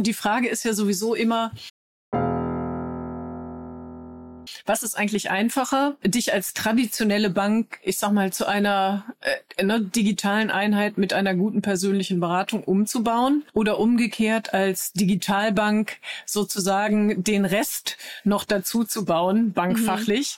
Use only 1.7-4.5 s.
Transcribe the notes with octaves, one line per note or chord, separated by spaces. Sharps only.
E1 F5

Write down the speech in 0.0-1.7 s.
Und die Frage ist ja sowieso immer,